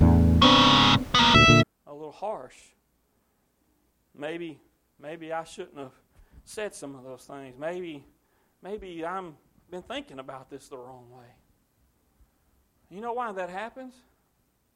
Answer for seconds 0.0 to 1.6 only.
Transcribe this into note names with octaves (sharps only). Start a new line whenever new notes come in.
E2 A2 D4
G#2 C#3 B3 C4 D4
A#3 B3
D2 A#2 E5
A#2 D3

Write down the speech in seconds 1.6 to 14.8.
a little harsh. Maybe, maybe I shouldn't have said some of those things. Maybe, maybe I'm been thinking about this the wrong way. You know why that happens?